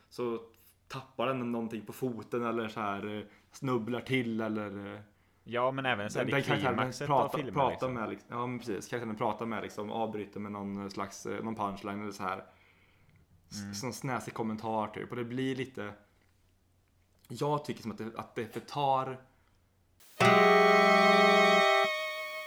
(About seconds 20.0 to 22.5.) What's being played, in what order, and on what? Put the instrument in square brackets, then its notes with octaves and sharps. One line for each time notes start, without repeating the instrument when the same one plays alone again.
[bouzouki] F#3 G#3 [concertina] G4 E5 [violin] D#5 C#6